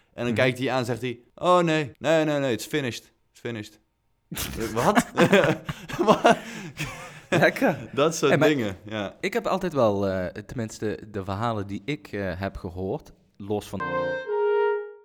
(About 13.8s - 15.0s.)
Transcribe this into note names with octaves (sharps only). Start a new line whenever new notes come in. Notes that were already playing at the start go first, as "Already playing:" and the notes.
Already playing: F2 D3 F3 A#4 C5
G#4 A#4